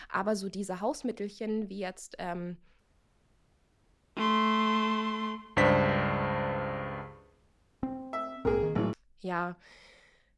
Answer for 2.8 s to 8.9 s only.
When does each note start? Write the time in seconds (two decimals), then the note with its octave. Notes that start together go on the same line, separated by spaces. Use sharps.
4.16 A3 C6
5.56 C#2 G2 D4 C5 B6
7.83 C4
8.13 E5
8.45 A#1 G#2 A#3 C4 G#4 A#4
8.63 D#3
8.75 G#1 A2 E3 F#3 A3